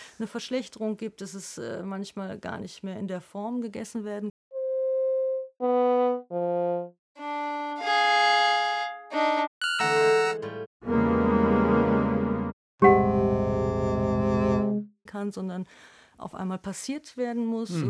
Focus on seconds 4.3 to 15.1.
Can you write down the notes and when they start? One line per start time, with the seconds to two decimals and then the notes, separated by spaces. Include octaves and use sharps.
4.54 C5
5.62 B3
6.32 F3
7.18 D4
7.79 G#4 F5
9.12 D4 D#4
9.62 F6 F#6
9.79 D3 E3 A3 F#5 A#5 E6
9.96 G#3 C5
10.42 A2 G3 F4
10.86 E2 C#3 G3 G#3 A#3 B3
12.82 E1 A1 C3 G3 G#3 G4 F#5